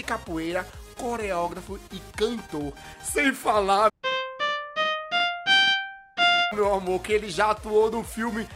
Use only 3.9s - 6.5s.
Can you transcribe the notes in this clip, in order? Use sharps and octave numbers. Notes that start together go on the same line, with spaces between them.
C5
D5
D#5
F5
G5
F5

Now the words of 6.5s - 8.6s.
meu amor, que ele já atuou no filme